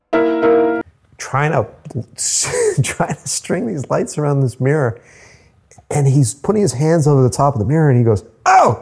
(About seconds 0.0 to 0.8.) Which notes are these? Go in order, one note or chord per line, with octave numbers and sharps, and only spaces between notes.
A#3 E4 A#4 E5
A#3 E4 A#4 E5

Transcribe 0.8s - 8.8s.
trying to trying to string these lights around this mirror. And he's putting his hands over the top of the mirror and he goes, Oh,